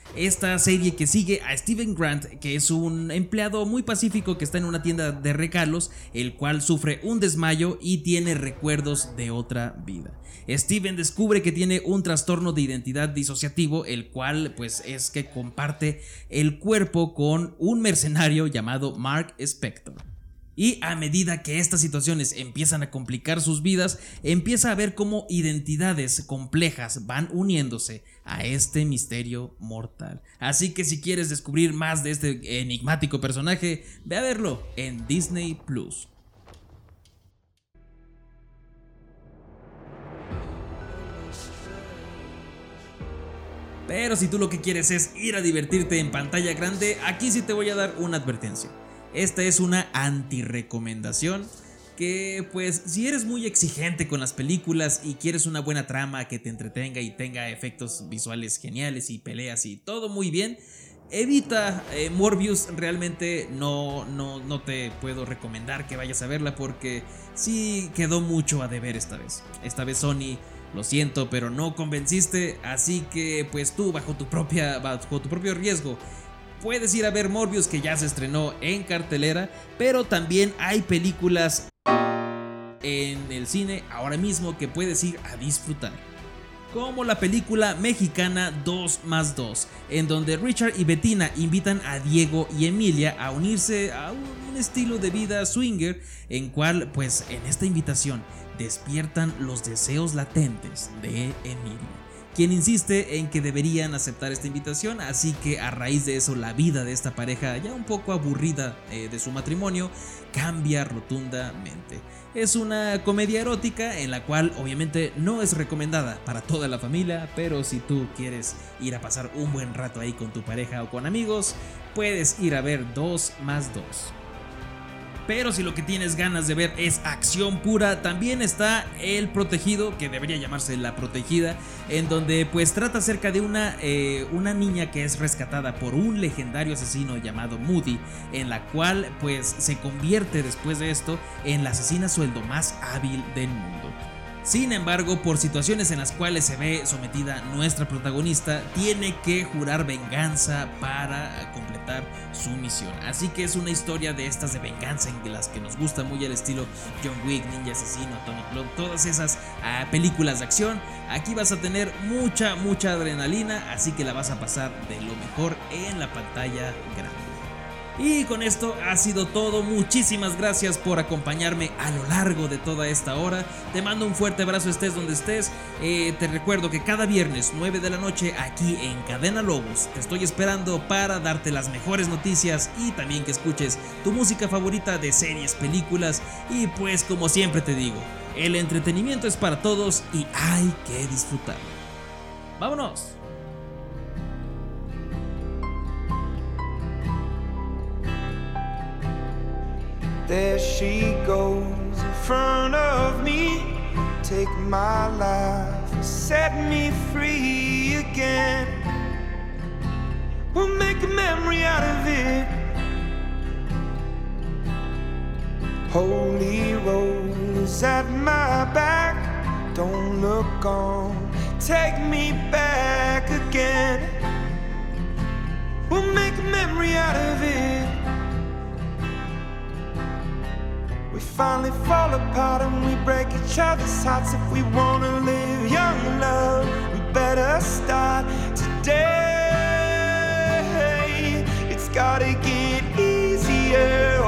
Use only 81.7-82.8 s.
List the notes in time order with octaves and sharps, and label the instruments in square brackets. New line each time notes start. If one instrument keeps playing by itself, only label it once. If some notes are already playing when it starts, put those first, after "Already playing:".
[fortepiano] A#2 G4 D#5 C#6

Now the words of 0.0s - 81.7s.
Esta serie que sigue a Steven Grant, que es un empleado muy pacífico que está en una tienda de regalos, el cual sufre un desmayo y tiene recuerdos de otra vida. Steven descubre que tiene un trastorno de identidad disociativo, el cual pues es que comparte el cuerpo con un mercenario llamado Mark Spector. Y a medida que estas situaciones empiezan a complicar sus vidas, empieza a ver cómo identidades complejas van uniéndose a este misterio mortal. Así que si quieres descubrir más de este enigmático personaje, ve a verlo en Disney Plus. Pero si tú lo que quieres es ir a divertirte en pantalla grande, aquí sí te voy a dar una advertencia. Esta es una anti-recomendación que pues si eres muy exigente con las películas y quieres una buena trama que te entretenga y tenga efectos visuales geniales y peleas y todo muy bien, evita eh, Morbius, realmente no, no, no te puedo recomendar que vayas a verla porque sí quedó mucho a deber esta vez. Esta vez Sony, lo siento, pero no convenciste, así que pues tú bajo tu, propia, bajo tu propio riesgo puedes ir a ver Morbius que ya se estrenó en cartelera, pero también hay películas